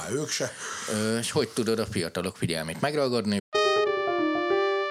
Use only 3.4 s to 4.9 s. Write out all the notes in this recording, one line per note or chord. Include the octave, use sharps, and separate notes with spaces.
G#4 D#5
G4
G#4
G4 D5
G4
F4
D#4
F4
G4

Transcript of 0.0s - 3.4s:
már ők se. Ö, és hogy tudod a fiatalok figyelmét megragadni?